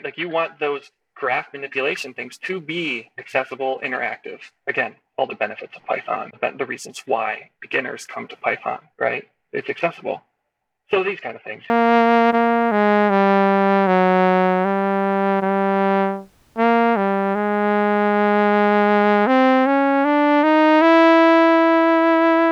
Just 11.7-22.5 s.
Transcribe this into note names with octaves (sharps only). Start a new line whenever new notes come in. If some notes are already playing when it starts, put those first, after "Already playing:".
Already playing: A#3
A#3
G#3
G3
F#3
G3
G3
A#3
G3
G#3
C4
C#4
D4
D#4
E4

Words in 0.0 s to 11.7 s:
Like you want those graph manipulation things to be accessible, interactive. Again, all the benefits of Python, the reasons why beginners come to Python, right? It's accessible. So these kind of things.